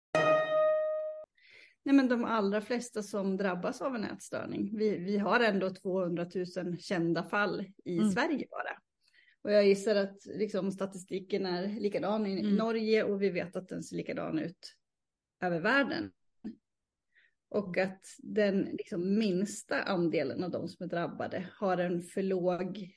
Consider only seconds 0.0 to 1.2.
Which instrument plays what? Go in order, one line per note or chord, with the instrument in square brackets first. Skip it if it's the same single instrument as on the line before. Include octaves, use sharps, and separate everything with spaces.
[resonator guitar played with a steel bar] D#5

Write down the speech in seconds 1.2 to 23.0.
Nej, men de allra flesta som drabbas av en ätstörning, vi, vi har ändå 200 000 kända fall i Mm. Sverige bara. Och jag gissar att liksom, statistiken är likadan i Mm. Norge och vi vet att den ser likadan ut över världen. Och att den liksom, minsta andelen av de som är drabbade har en för låg